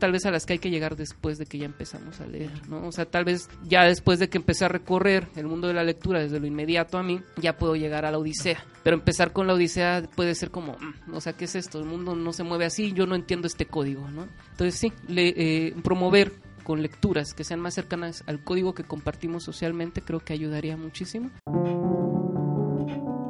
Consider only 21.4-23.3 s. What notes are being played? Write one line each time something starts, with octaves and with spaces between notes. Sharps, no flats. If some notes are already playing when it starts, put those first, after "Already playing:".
D3
F3
F#3
F3
D3
F3
F#3
D3
G#3
C#4
D4
C#4
B3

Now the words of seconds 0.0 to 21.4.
tal vez a las que hay que llegar después de que ya empezamos a leer, ¿no? O sea, tal vez ya después de que empecé a recorrer el mundo de la lectura desde lo inmediato a mí, ya puedo llegar a la Odisea. Pero empezar con la Odisea puede ser como, mm, o sea, ¿qué es esto? El mundo no se mueve así, yo no entiendo este código, ¿no? Entonces sí, le, eh, promover con lecturas que sean más cercanas al código que compartimos socialmente, creo que ayudaría muchísimo